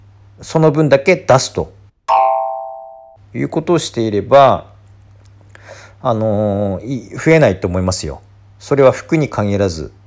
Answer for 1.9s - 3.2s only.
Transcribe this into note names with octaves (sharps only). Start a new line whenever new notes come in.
E5 G5 A5 A#5 C6 C#6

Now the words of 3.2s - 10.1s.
いうことをしていればあの増えないと思いますよ。それは服に限らず